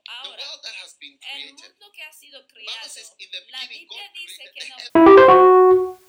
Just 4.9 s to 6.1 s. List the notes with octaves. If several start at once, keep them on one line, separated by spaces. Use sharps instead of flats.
E4
G4
C5
F#4